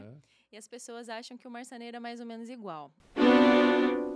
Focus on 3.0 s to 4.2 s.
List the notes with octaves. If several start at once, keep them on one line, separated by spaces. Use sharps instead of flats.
B3 C4 D4 F4 F#4